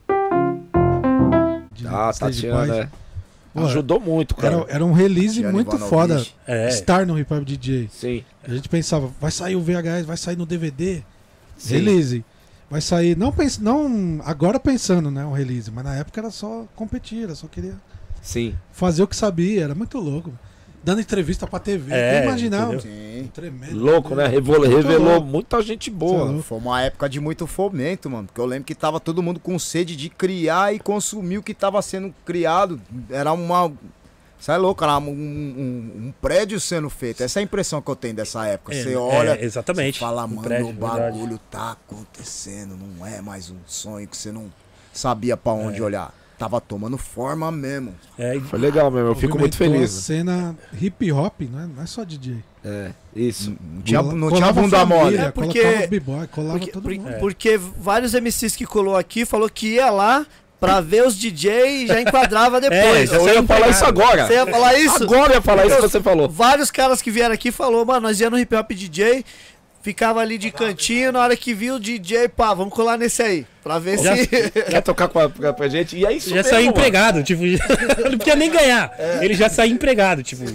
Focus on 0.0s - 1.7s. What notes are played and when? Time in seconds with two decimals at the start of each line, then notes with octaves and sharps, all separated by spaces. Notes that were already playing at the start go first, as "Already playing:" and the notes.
0.09 G4
0.31 C#3 F3 F4
0.74 F1 F4
1.04 C4
1.19 E2 B2 G3
1.32 E4